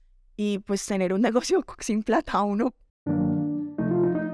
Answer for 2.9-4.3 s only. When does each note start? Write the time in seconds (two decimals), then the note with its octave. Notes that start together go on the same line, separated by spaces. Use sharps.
3.06 G2 D#3 F#3 A#3 D4
3.78 D2 C3 F3 A3 D#4
3.91 F4
4.03 D#4
4.15 D#4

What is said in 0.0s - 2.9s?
Y pues tener un negocio sin plata a uno,